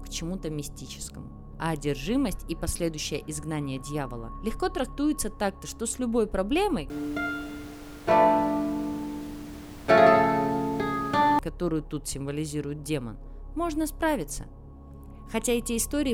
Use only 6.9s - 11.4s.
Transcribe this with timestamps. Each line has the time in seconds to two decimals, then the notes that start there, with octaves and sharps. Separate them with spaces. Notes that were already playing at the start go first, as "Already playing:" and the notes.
Already playing: D3 F5
7.16 F5
8.07 F3 A3 D4 B4
9.88 C#3 F3 A3 C#4 A4
9.97 G#4
10.06 A4
10.80 G#4
11.13 D4